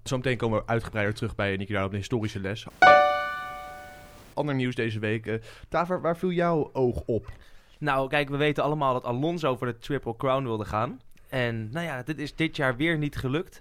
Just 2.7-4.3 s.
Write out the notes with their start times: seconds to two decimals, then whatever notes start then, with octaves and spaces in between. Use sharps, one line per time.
2.82 D5 F#5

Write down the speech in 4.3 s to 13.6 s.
Ander nieuws deze week. eh Taver, waar viel jouw oog op? Nou, kijk, we weten allemaal dat Alonso voor de Triple Crown wilde gaan. En nou ja, dit is dit jaar weer niet gelukt.